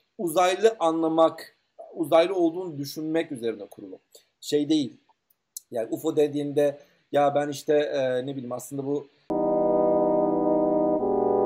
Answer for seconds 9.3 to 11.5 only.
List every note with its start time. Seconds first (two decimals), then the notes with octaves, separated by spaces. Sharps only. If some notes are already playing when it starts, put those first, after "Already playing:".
Already playing: E3 G3 B3 D#4
10.98 B2 G#3 B3 D4 G4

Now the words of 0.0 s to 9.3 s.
uzaylı anlamak uzaylı olduğunu düşünmek üzerine kurulu. Şey değil. Yani UFO dediğinde ya ben işte e, ne bileyim aslında bu